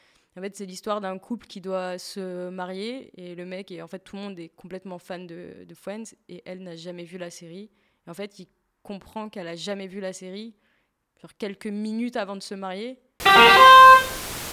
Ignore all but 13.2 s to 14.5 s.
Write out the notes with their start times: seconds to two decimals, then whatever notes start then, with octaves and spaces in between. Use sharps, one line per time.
13.26 G4
13.36 A#3
13.46 G4
13.57 C5